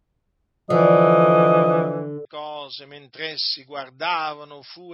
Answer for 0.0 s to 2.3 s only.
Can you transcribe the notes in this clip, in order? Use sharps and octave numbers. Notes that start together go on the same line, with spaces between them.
D3 E3 F3 D#5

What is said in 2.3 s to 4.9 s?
cose mentre essi guardavano fu